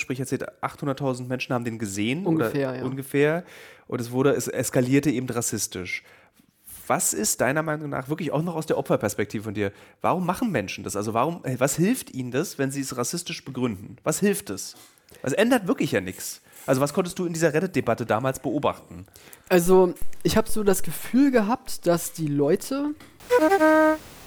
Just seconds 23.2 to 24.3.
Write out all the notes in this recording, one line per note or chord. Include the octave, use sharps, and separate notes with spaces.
B4
D#4
G4
D#4